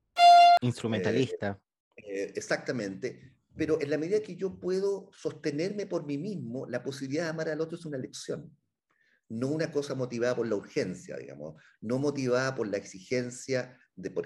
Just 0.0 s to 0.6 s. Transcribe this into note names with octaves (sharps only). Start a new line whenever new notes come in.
F5